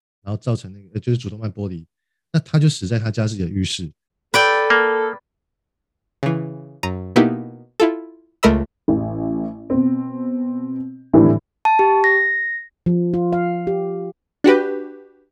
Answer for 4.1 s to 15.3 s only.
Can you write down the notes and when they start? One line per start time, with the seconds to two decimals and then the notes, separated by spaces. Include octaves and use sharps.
4.34 A4 B4 D5 G5
4.70 A#3
6.23 C#3 E3
6.83 F#2 A#5 D#7
7.16 B2 A#3 B3 D#4 E4 G4
7.80 E4 F4 A4
8.43 C#2 A3 A#4 D#5 B5 E6
8.88 A1
9.70 B2 C4
11.13 G#1 A2 D3 E3 G3
11.65 A5
11.79 G4
12.04 A#6
12.86 F3
13.14 F4
13.33 F5
13.67 G4
14.44 D4 F#4 G4 B4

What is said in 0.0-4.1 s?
然后造成那个就是主动脉剥离。那他就死在他家自己的浴室，